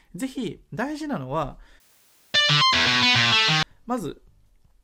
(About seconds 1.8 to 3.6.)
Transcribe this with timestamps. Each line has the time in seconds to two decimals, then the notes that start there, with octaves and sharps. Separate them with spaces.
2.36 D5
2.50 D3
2.61 C6
2.74 E2
2.86 B2
3.02 B3
3.15 A#2
3.32 A3
3.48 D#3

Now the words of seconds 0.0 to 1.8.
ぜひ大事なのは、